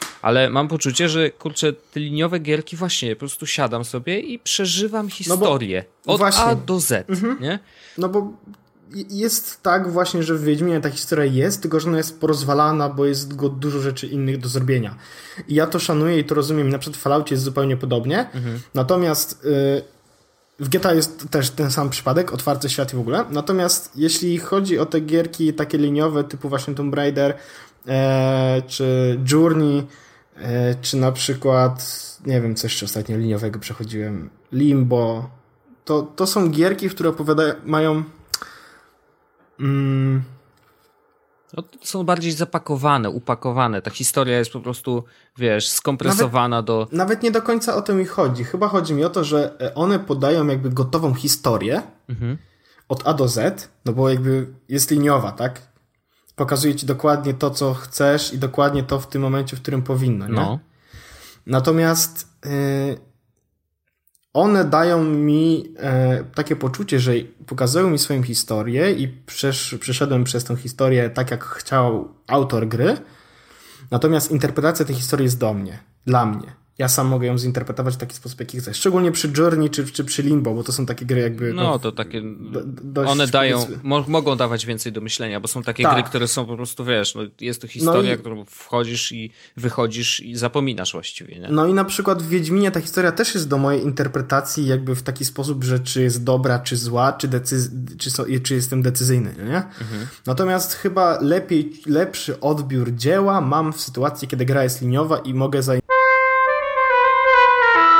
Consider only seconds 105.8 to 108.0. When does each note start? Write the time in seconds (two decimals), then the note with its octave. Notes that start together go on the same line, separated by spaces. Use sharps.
105.90 C5
106.47 D5
106.61 C#5
106.76 C5
106.90 B4
107.04 C5
107.26 C5
107.33 B4
107.47 B4
107.62 A#4
107.76 E4